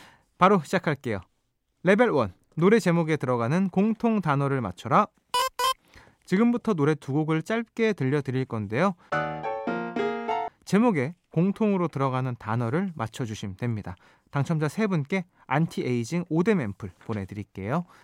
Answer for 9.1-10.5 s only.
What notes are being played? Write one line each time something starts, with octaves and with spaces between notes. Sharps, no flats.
D#2 D5 F#5 D#6 E6 F#6
A4 C#5 G5
F3 A#3
A#3 G#4
A4 F5 F#5 A#5